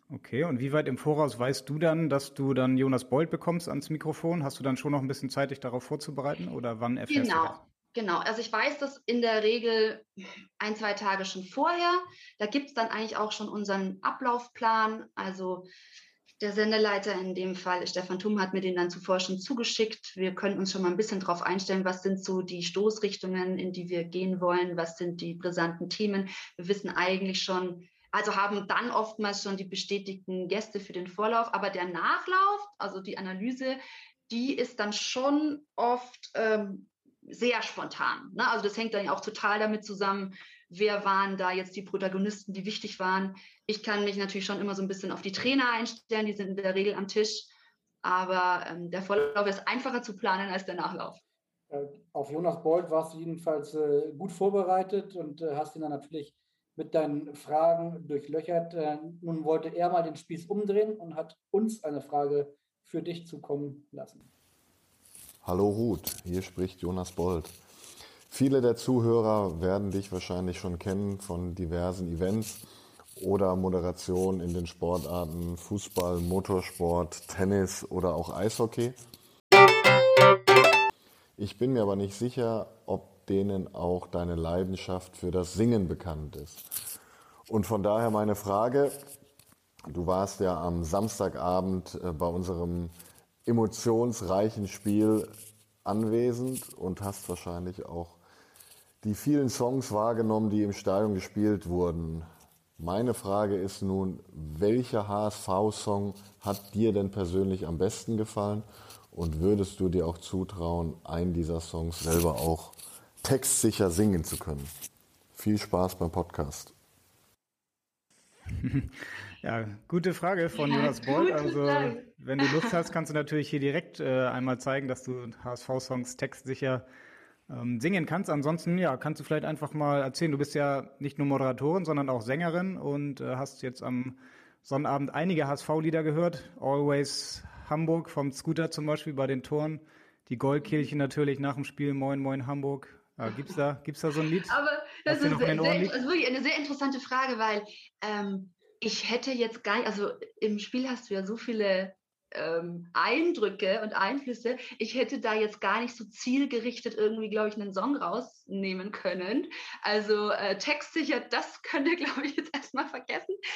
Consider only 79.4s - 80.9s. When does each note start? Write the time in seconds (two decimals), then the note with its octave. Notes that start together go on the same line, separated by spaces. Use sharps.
79.52 C3 G3 G4
79.68 A4
79.84 C3 G3 C5
80.17 C3 G3
80.48 C3 G3 G4
80.56 C5
80.64 E5
80.73 A5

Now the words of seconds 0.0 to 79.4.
Okay, und wie weit im Voraus weißt du dann, dass du dann Jonas Bold bekommst ans Mikrofon? Hast du dann schon noch ein bisschen Zeit, dich darauf vorzubereiten oder wann erfährst genau. du das? Genau, also ich weiß das in der Regel ein, zwei Tage schon vorher. Da gibt es dann eigentlich auch schon unseren Ablaufplan. Also der Sendeleiter in dem Fall, Stefan Thum, hat mir den dann zuvor schon zugeschickt. Wir können uns schon mal ein bisschen drauf einstellen, was sind so die Stoßrichtungen, in die wir gehen wollen, was sind die brisanten Themen. Wir wissen eigentlich schon, also haben dann oftmals schon die bestätigten Gäste für den Vorlauf, aber der Nachlauf, also die Analyse, die ist dann schon oft ähm, sehr spontan. Ne? Also das hängt dann ja auch total damit zusammen, wer waren da jetzt die Protagonisten, die wichtig waren. Ich kann mich natürlich schon immer so ein bisschen auf die Trainer einstellen, die sind in der Regel am Tisch. Aber ähm, der Vorlauf ist einfacher zu planen als der Nachlauf. Äh, auf Jonas Bold warst du jedenfalls äh, gut vorbereitet und äh, hast ihn dann natürlich mit deinen Fragen durchlöchert. Äh, nun wollte er mal den Spieß umdrehen und hat uns eine Frage für dich zukommen lassen. Hallo Ruth, hier spricht Jonas Bold. Viele der Zuhörer werden dich wahrscheinlich schon kennen von diversen Events oder Moderationen in den Sportarten Fußball, Motorsport, Tennis oder auch Eishockey.